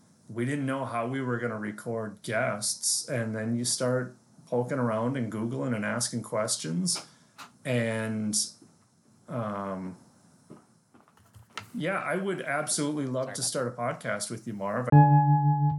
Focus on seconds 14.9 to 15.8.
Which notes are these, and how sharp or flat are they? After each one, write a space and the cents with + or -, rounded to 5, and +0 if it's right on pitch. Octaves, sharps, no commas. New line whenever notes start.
D3 +0 G#5 +20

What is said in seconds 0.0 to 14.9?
we didn't know how we were going to record guests, and then you start poking around and googling and asking questions, and um, yeah, I would absolutely love to start a podcast with you, Marv.